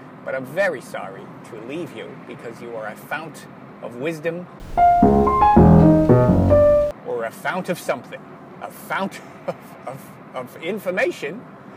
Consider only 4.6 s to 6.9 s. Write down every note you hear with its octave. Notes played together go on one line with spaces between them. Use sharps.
F5
C#2
C6
G#5
E1
D#4
B2
F#1
D5